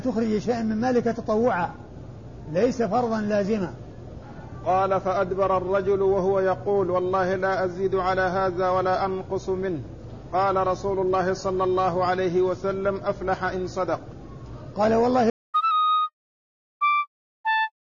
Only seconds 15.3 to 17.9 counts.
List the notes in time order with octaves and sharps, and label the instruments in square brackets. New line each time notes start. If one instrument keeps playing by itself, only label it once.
[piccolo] D#6
E6
D#6
D6
A5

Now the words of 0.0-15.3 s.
تخرج شيئا من مالك تطوعا. ليس فرضا لازما. قال فأدبر الرجل وهو يقول والله لا أزيد على هذا ولا أنقص منه. قال رسول الله صلى الله عليه وسلم أفلح إن صدق. قال والله